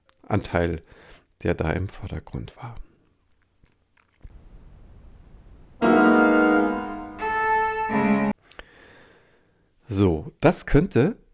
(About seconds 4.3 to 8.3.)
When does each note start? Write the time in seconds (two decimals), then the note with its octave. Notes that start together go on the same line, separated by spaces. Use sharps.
5.82 G#3 A#3 B3 D#4 F#4 E5 F5 F6
7.19 A4
7.89 C#3 G#3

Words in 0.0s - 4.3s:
Anteil, der da im Vordergrund war.